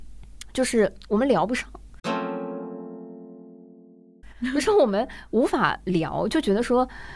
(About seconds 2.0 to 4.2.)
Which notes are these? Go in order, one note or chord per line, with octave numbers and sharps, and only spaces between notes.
F3 F#3 A3 A#3 C4 C#4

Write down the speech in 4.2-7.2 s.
就是我们无法聊，就觉得说，